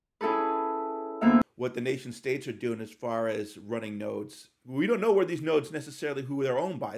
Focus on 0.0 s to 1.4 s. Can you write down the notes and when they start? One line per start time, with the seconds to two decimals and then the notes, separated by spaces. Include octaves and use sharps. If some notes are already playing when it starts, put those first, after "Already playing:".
0.21 C#4 E4 G#4 A4 B4
1.21 D2 A#3 B3 E5